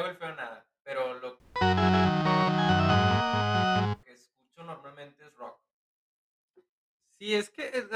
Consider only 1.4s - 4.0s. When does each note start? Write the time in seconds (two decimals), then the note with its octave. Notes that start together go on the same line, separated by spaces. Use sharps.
1.56 B4
1.61 F#2 F#4 A#4
1.77 E4 G#4
1.83 F#3
1.93 E4 G#4
2.05 D#3
2.25 F#3 A#4 C#5
2.47 D#3
2.58 G#5
2.68 F#2 F#5
2.79 E5
2.89 G#2 D#5 F#5
3.11 A#3
3.33 G#2
3.55 F#3
3.75 G#2